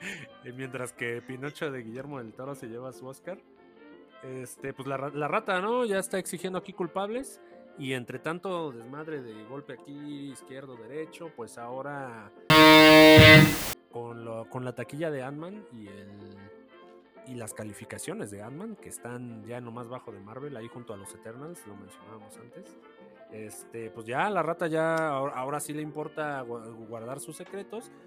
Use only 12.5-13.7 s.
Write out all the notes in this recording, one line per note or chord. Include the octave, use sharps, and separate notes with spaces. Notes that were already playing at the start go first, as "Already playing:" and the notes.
Already playing: D#3
D#3